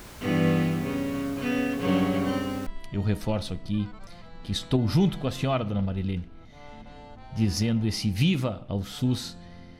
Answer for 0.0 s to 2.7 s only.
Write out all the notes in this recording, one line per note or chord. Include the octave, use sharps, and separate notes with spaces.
G2 E3 B3
C#3
C#3 B3
G2 C#3 F#3
C4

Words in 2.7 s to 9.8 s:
eu reforço aqui que estou junto com a senhora, dona Marilene, dizendo esse viva ao SUS